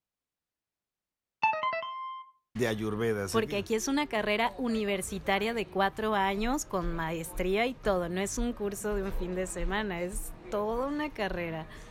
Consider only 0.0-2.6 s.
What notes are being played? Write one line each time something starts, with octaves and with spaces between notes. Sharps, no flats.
A5
D#5
C6
E5
C6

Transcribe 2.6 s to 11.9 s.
De Ayurveda. Porque aquí es una carrera universitaria de cuatro años con maestría y todo, no es un curso de un fin de semana, es toda una carrera.